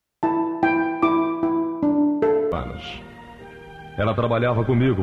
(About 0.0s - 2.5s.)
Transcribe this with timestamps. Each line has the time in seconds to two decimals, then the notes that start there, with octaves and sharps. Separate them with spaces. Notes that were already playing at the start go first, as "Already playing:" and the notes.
0.23 E4 A5
0.63 E4 G5
1.03 E4 D6
1.43 E4
1.83 D4
2.22 A4